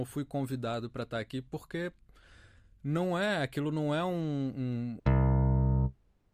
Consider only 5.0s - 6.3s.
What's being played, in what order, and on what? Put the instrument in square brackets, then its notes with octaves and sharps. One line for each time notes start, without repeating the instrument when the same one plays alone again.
[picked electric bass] C2